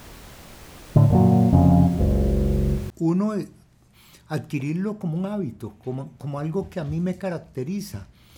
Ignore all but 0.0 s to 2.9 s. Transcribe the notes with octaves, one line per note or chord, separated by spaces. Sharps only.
A2 D3
F#2 A#2 F#3
F1 F2 C#3
F#1 C#2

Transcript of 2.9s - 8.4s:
Uno, adquirirlo como un hábito, como, como algo que a mí me caracteriza.